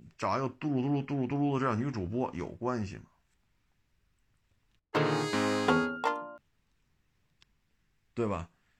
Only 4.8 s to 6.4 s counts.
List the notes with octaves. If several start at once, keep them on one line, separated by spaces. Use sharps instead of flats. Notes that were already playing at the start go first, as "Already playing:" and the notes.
A#2 D3 D#3 D#4 G#4 A4 C5 D#5
G#2 C4
E2 C4 C#4 A4 F6
A#3 D4 F4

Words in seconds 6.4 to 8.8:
对吧？